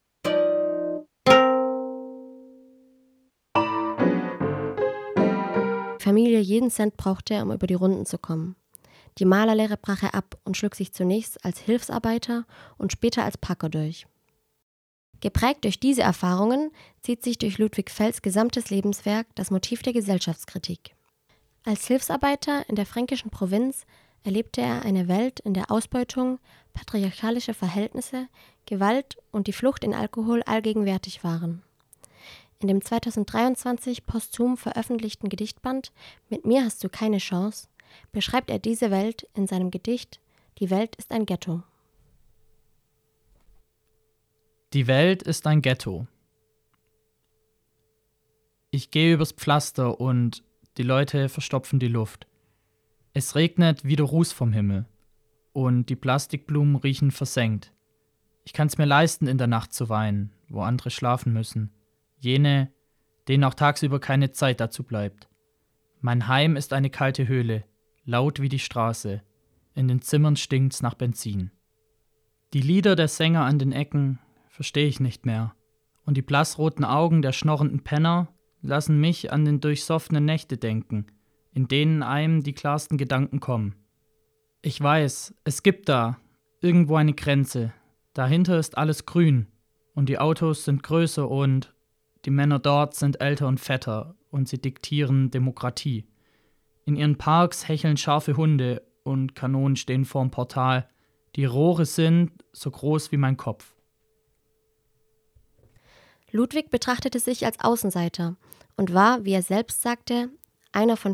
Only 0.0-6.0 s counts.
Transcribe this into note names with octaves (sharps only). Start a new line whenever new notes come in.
F3 D#4 D5
C4 A#4
A2 D5 A#5 B5 E7 F#7
F3 F#3 G#3 B3 C#4 D4
G#1 D3
G#4 C5
F3 G3 A3 B3 C4 D#4
G3 A#4